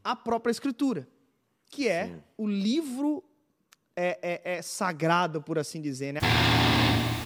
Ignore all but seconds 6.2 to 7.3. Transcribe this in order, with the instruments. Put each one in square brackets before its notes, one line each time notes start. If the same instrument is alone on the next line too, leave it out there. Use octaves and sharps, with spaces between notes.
[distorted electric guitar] E2 A#2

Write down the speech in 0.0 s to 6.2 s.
a própria escritura, que é Sim. o livro é, é- é sagrado, por assim dizer, né?